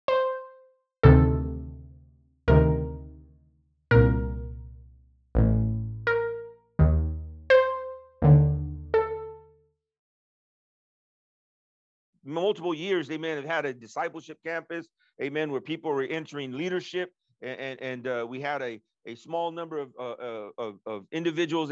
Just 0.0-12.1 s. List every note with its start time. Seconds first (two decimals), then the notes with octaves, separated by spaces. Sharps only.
0.08 C5
1.03 D2 C3 D#3 A4
2.48 D2 C3 D#3 A#4
3.91 C2 A#2 A#4
5.35 A1 A2
6.07 A#4
6.79 D#2 D#3
7.50 C5
8.22 D#2 D3
8.94 A4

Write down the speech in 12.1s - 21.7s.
multiple years, amen, have had a discipleship campus, amen, where people were entering leadership, and and, and uh, we had a a small number of, uh, uh, of, of, individuals,